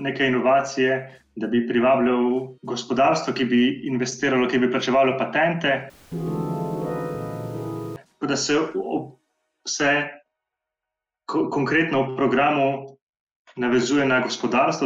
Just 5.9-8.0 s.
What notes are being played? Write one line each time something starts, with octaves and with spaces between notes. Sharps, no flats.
E3 F3 C4 F4 F#4 G#4
D3 F3 G#3 A3 D4 A4
D#4 F#4
C#4 A4 B4 D#5
A#2
E4 G#4 A#4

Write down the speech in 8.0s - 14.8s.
tako da se vse ko konkretno v programu navezuje na gospodarstvo,